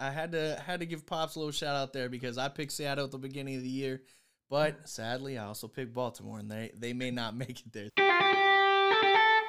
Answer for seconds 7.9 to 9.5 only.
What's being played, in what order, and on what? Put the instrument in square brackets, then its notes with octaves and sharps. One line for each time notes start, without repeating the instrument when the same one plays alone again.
[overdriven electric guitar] G4
F4
G4
G4
A4
G4
A4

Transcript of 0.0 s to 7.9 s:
I had to had to give Pops a little shout out there because I picked Seattle at the beginning of the year, but sadly I also picked Baltimore, and they they may not make it there.